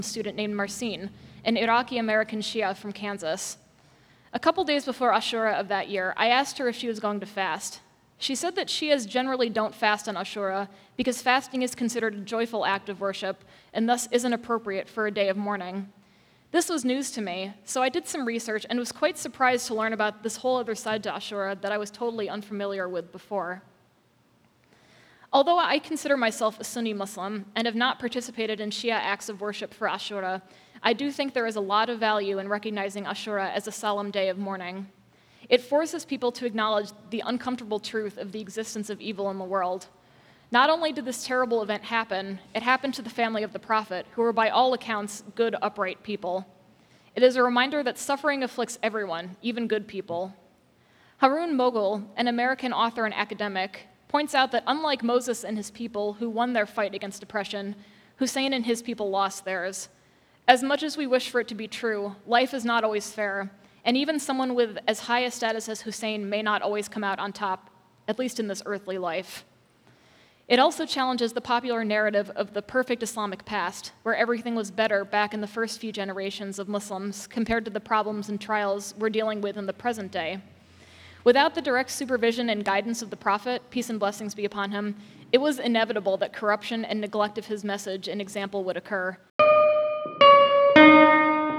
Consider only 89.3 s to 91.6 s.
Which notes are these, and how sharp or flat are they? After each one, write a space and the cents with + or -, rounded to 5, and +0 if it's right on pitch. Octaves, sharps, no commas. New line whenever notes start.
D#5 -40
C#5 +30
D#4 -30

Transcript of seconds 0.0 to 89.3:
student named Marcin, an Iraqi American Shia from Kansas. A couple days before Ashura of that year, I asked her if she was going to fast. She said that Shias generally don't fast on Ashura because fasting is considered a joyful act of worship and thus isn't appropriate for a day of mourning. This was news to me, so I did some research and was quite surprised to learn about this whole other side to Ashura that I was totally unfamiliar with before. Although I consider myself a Sunni Muslim and have not participated in Shia acts of worship for Ashura, I do think there is a lot of value in recognizing Ashura as a solemn day of mourning. It forces people to acknowledge the uncomfortable truth of the existence of evil in the world not only did this terrible event happen, it happened to the family of the prophet, who were by all accounts good, upright people. It is a reminder that suffering afflicts everyone, even good people. Haroon Moghul, an American author and academic, points out that unlike Moses and his people, who won their fight against oppression, Hussein and his people lost theirs. As much as we wish for it to be true, life is not always fair, and even someone with as high a status as Hussein may not always come out on top, at least in this earthly life. It also challenges the popular narrative of the perfect Islamic past, where everything was better back in the first few generations of Muslims compared to the problems and trials we're dealing with in the present day. Without the direct supervision and guidance of the Prophet, peace and blessings be upon him, it was inevitable that corruption and neglect of his message and example would occur,